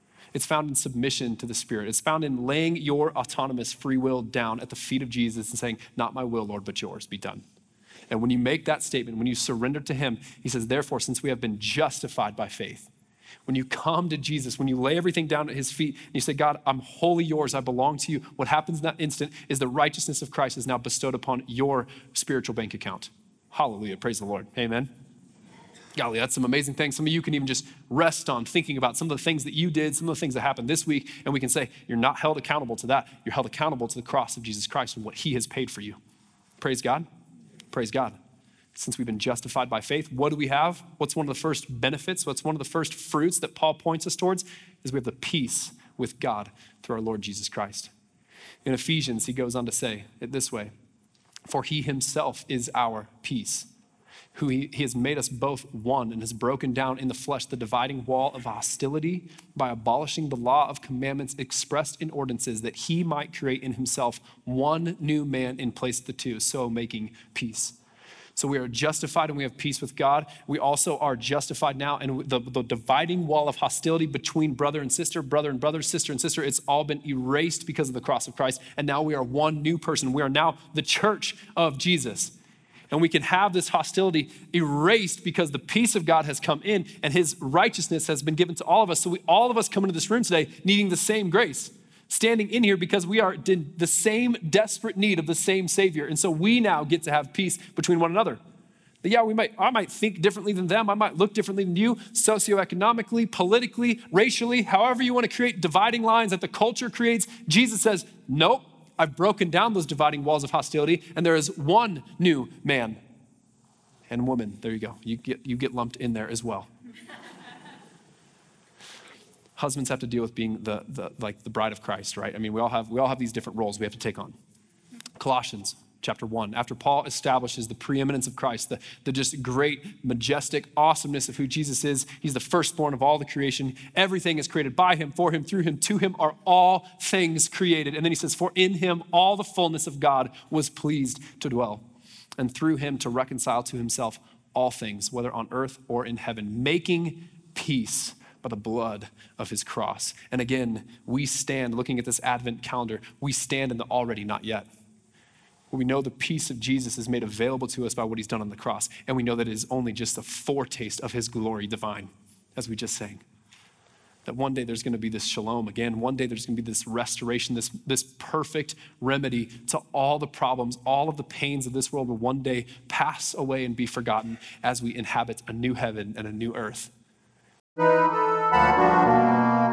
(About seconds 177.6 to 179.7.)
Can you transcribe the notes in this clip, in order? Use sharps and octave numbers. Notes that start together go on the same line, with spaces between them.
E3 D#4 B4
A4
D2 F3 A#3 F#5 A5 B5
G2 F3 D4 F#4
B2 A#3